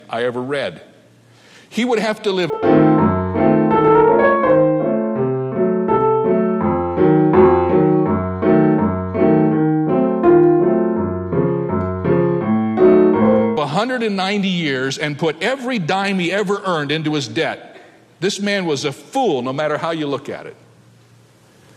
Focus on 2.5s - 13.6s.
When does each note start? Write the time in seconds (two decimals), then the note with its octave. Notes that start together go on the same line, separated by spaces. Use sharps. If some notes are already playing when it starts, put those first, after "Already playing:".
Already playing: A4
2.63 D#3 A3 C4 F4
2.98 F#2
3.34 D#3 A3 C4 F4
3.70 D#3 A4
3.84 A4
3.95 A#4
4.06 A3 C#4 F4
4.19 C#5
4.43 D#3 C5
4.80 A3 C#4 F4
5.15 C3
5.52 F#3 A3
5.88 C3 A4
6.24 F#3 A3
6.61 F2
6.97 D#3 F#3
7.33 F2 F#4
7.69 D#3 F#3
8.05 F#2
8.42 D#3 F#3 A3
8.78 F#2
9.14 D#3 F#3 A3
9.51 D#3
9.87 F#3 A3 C4
10.23 D#3 F4
10.59 F#3 A3 C4
10.96 F#2
11.32 C#3 F3
11.69 F#2
12.04 C#3 F3
12.41 A2
12.77 F#3 A3 D#4 F#4
13.13 A2 A#4
13.22 C5
13.30 A#4